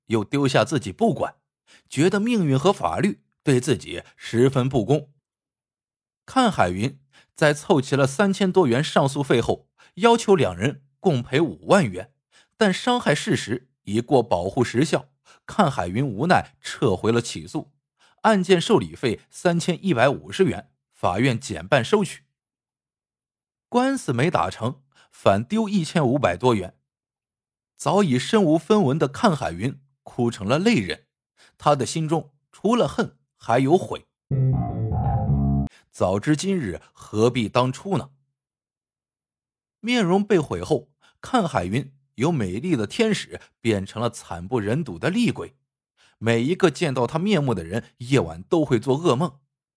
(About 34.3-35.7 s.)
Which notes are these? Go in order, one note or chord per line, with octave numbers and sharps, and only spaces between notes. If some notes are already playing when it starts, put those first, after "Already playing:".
C3
A#1
A2
D#1
G#1
C#2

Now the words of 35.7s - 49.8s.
早知今日，何必当初呢？面容被毁后，看海云由美丽的天使变成了惨不忍睹的厉鬼。每一个见到他面目的人，夜晚都会做噩梦。